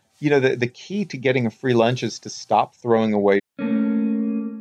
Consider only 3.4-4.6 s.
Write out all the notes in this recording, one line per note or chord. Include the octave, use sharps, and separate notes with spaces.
A3 A#3 C#4